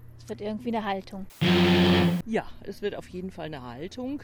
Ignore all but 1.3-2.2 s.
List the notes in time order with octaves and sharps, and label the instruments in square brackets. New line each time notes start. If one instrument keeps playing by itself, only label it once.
[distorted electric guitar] F#2 F3